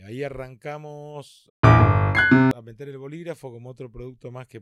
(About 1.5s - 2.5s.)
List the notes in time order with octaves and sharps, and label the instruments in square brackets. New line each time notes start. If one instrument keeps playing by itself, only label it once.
[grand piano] A#1 E2 D6
G1
F#6 G#6 C7
C3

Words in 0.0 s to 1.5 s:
ahí arrancamos